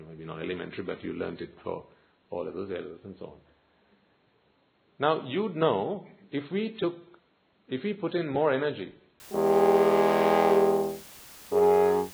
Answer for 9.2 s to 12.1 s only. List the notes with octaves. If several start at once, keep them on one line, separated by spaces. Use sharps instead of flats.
E2 G#3 G4
F#2 G#4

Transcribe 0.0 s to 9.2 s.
maybe not elementary, but you learned it for all levels, A levels, and so on. Now, you'd know if we took, if we put in more energy